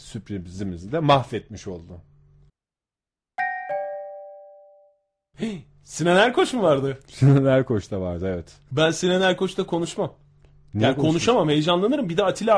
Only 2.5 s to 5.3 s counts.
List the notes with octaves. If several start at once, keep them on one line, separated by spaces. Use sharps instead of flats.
F#5 G5 G6 A#6 D7
D5 G5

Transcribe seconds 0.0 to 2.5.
sürprizimizi de mahvetmiş oldu.